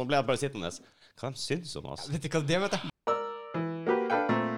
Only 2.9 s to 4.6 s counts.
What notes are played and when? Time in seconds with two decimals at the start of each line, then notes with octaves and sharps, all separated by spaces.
3.07 A#4 D5 E6
3.54 E3
3.87 A#3 F#4 G4 B4
4.10 D4 A4 B4 F5 G5
4.29 A#2 A3 C4